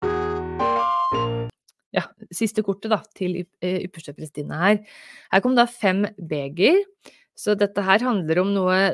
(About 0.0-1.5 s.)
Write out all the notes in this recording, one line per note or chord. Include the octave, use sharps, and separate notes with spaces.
E2 F#4 G#4
A#3 D5 G5 C6
F5 D6
A#1 A#3 F7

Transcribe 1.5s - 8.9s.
ja, siste kortet da, til ypperste prestinne her. Her kom da fem beger. Så dette her handler om noe